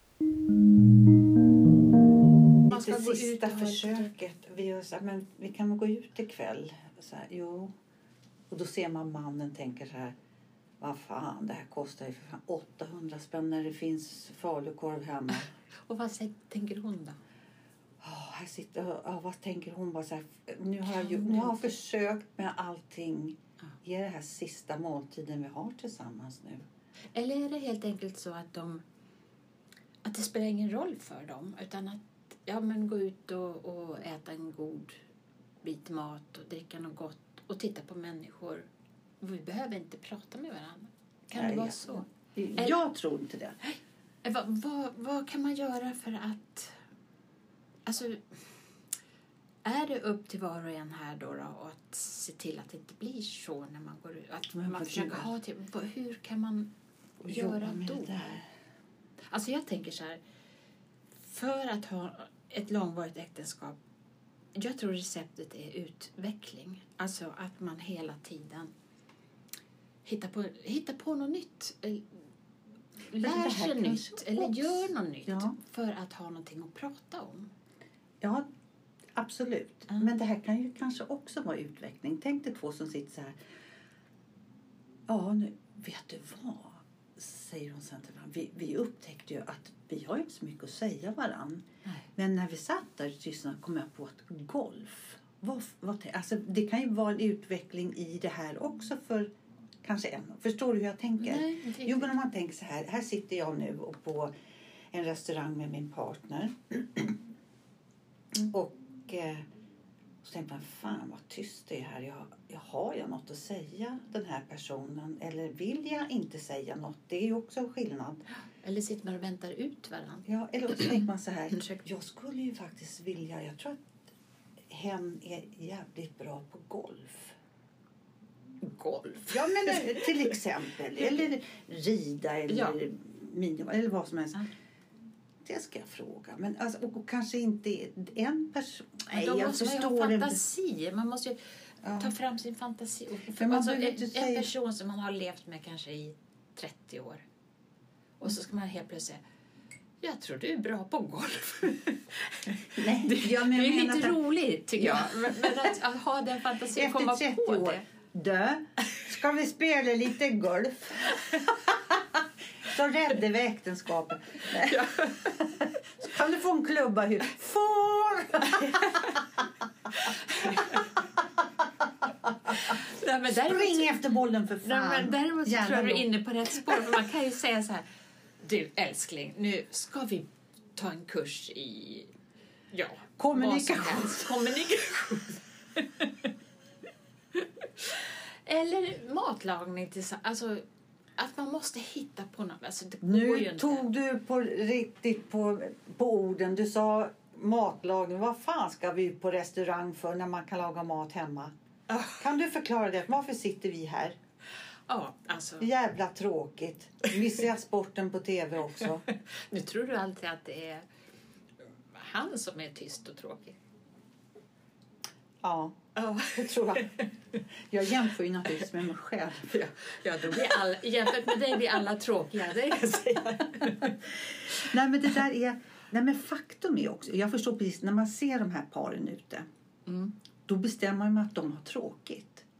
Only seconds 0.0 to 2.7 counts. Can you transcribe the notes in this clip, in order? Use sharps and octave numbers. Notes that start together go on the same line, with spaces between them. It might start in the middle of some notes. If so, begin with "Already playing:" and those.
D#4
G#3
A#2
D#4
A#3
E3
A#3
D#3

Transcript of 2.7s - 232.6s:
man ska gå ut sista ett- försöket. Vi, gör så men vi kan väl gå ut ikväll? Så här, jo. Och då ser man mannen tänker så här. Vad fan, det här kostar ju för fan 800 spänn när det finns falukorv hemma. Och vad sä- tänker hon då? Oh, här sitter, oh, vad tänker hon? Bara så här, nu har jag, nu har jag försökt med allting. Ge det här sista måltiden vi har tillsammans nu. Eller är det helt enkelt så att de att det spelar ingen roll för dem utan att ja, men gå ut och, och äta en god bit mat och dricka något gott och titta på människor. Vi behöver inte prata med varandra. Kan det Nej, vara jag- så? Jag tror inte det. Vad, vad, vad kan man göra för att... Alltså, är det upp till var och en här då, då att se till att det inte blir så när man går ut? Att man försöker ha till, vad- hur kan man göra då? Alltså jag tänker så här, för att ha ett långvarigt äktenskap, jag tror receptet är utveckling. Alltså att man hela tiden hittar på, hittar på något nytt. Lär sig nytt eller gör något nytt Ja. för att ha någonting att prata om. Ja, absolut. Ja. Men det här kan ju kanske också vara utveckling. Tänk dig två som sitter så här. Ja, nu, vet du vad? Säger hon sen till varandra. Vi, vi upptäckte ju att vi har inte så mycket att säga varann. Nej. Men när vi satt där i tystnad kom jag på att golf. Vad, vad, alltså, det kan ju vara en utveckling i det här också för kanske en. Förstår du hur jag tänker? Nej, jo, men om man tänker så här. Här sitter jag nu och på en restaurang med min partner. Och eh, så tänkte man, fan vad tyst det är här. Jag, jag, har jag något att säga den här personen? Eller vill jag inte säga något? Det är ju också en skillnad. Eller sitter man och väntar ut varandra. Ja, eller så tänker man så här. Jag skulle ju faktiskt vilja, jag tror att hen är jävligt bra på golf. Golf. Ja, men eh, till exempel. Eller rida eller Ja. mini, eller vad som helst. Ja. Det ska jag fråga. Men alltså, och kanske inte en person. Nej, jag måste man ju förstår ha fantasi. Man måste ju Ja. ta fram sin fantasi. Men man alltså, en, inte en säga- person som man har levt med kanske i 30 år. Och så ska man helt plötsligt säga jag tror du är bra på golf. Nej, det, ja, men det är lite att- roligt tycker jag. Men att, att ha den fantasin och komma Efter 30 på år. det. Dö, ska vi spela lite golf? Så räddar vi äktenskapet. Så kan du få en klubba hur? Får! Nej, men däremot, Spring efter bollen för fan. nej, men däremot så Gärna tror jag du är inne på rätt spår. För man kan ju säga så här. Du älskling, nu ska vi ta en kurs i ja, Kommunikation. Kommunikation. Eller matlagning tillsammans. Alltså, att man måste hitta på något. Alltså, Nu tog du på riktigt på, på orden. Du sa matlagning. Vad fan ska vi på restaurang för när man kan laga mat hemma? Ah. Kan du förklara det? Varför sitter vi här? Ja, alltså. Jävla tråkigt. Missar jag sporten på tv också? Nu tror du alltid att det är han som är tyst och tråkig. Ja, Ja. det tror jag. Jag jämför ju naturligtvis med mig själv. Ja, ja då blir alla, jämfört med dig blir alla tråkiga, det kan jag säga. Nej men det där är... Nej men faktum är också, jag förstår precis, när man ser de här paren ute. Mm. Då bestämmer man att de har tråkigt.